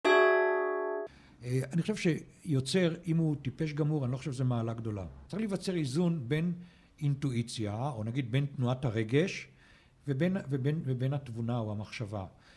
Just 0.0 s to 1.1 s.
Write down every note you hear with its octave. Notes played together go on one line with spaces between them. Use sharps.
D4 F#4 G#4 E5 G#6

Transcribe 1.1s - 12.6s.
אה, אני חושב שיוצר, אם הוא טיפש גמור, אני לא חושב שזו מעלה גדולה. צריך להיווצר איזון בין אינטואיציה, או נגיד בין תנועת הרגש, ובין, ובין, ובין התבונה או המחשבה.